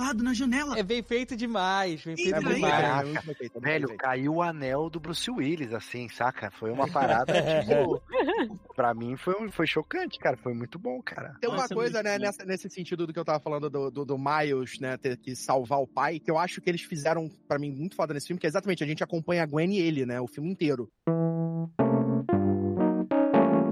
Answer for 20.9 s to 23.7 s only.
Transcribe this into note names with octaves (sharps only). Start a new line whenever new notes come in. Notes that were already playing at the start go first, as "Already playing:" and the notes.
E3
C3 A3 A#3 C#4
G2 F4
F#3 A#3 D#4
C#4 D#4 C#5
E3 G3 A3 A#3 C#4 F4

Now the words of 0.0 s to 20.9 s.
lado na janela. É bem feito demais, bem feito É demais. é é bem Velho, feito. caiu o anel do Bruce Willis, assim, saca? Foi uma parada, tipo... pra mim foi, foi chocante, cara. Foi muito bom, cara. Tem uma Nossa, coisa, né, nessa- nesse sentido do que eu tava falando do, do, do Miles, né, ter que salvar o pai, que eu acho que eles fizeram, pra mim, muito foda nesse filme, que é exatamente, a gente acompanha a Gwen e ele, né, o filme inteiro.